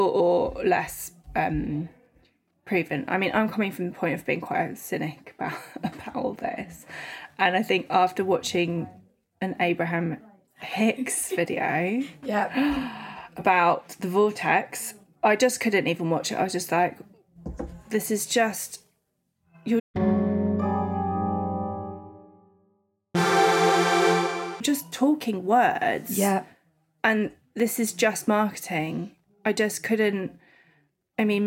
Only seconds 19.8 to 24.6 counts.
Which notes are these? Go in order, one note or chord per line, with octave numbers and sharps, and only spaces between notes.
F#2 F3 F#3 G#3
G3 G#4 D5
G#2
F3 F4 G4 A4 G5 D6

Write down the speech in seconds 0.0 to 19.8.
or less um, proven? I mean, I'm coming from the point of being quite a cynic about about all this, and I think after watching an Abraham Hicks video, Yeah. about the vortex, I just couldn't even watch it. I was just like, this is just, you're